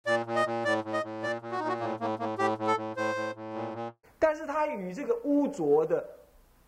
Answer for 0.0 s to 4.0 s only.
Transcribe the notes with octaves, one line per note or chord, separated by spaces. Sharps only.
A#2 D5
A#2
D#5
A#2
A2 D5
A2
D#5
A2
A#2 D5
A#2
F#4
A#2 D#4
F#4
A2 A#3
A2 A#3
A2 A#3
A2 G4
A2
A4
A2
A2 C5
A2
A2
A#2
A#2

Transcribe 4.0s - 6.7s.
但是它与这个污浊的，